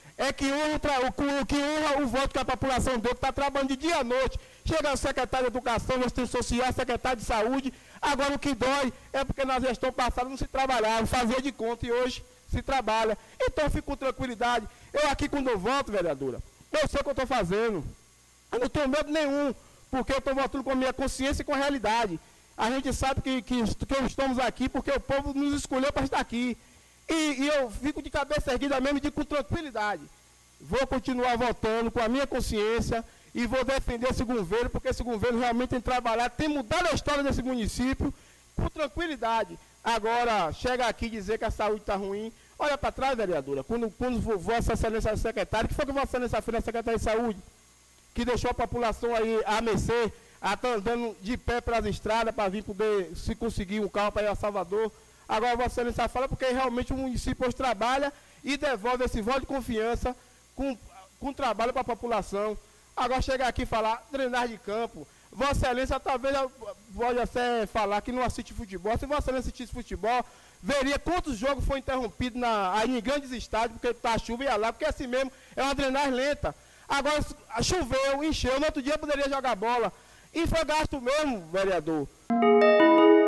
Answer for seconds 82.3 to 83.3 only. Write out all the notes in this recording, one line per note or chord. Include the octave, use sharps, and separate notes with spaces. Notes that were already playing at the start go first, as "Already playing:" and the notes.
Already playing: A#3
G#4
D#5
E4
G#4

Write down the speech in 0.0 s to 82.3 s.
é que honra, o, que honra o voto que a população deu, que está trabalhando de dia à noite. Chega o secretário de Educação, Assistência Social, secretário de Saúde. Agora o que dói é porque na gestão passada não se trabalhava, fazia de conta e hoje se trabalha. Então fico com tranquilidade. Eu aqui quando eu voto, vereadora, eu sei o que eu estou fazendo. Eu não tenho medo nenhum, porque eu estou votando com a minha consciência e com a realidade. A gente sabe que, que, que estamos aqui porque o povo nos escolheu para estar aqui. E, e, eu fico de cabeça erguida mesmo e com tranquilidade. Vou continuar votando com a minha consciência e vou defender esse governo, porque esse governo realmente tem trabalhado, tem mudado a história desse município com tranquilidade. Agora, chega aqui dizer que a saúde está ruim. Olha para trás, vereadora, quando, quando Vossa Excelência secretária, que foi que Vossa Excelência fez na Secretaria de Saúde? Que deixou a população aí a mercê, tá andando de pé pelas estradas para vir poder se conseguir um carro para ir a Salvador. Agora Vossa Excelência fala porque realmente o município hoje trabalha e devolve esse voto de confiança com, com trabalho para a população. Agora chegar aqui e falar drenagem de campo. Vossa Excelência talvez pode até falar que não assiste futebol. Se Vossa Excelência assistisse futebol, veria quantos jogos foram interrompidos na, em grandes estádios, porque está chuva e ia lá, porque assim mesmo é uma drenagem lenta. Agora choveu, encheu, no outro dia poderia jogar bola. E foi gasto mesmo, vereador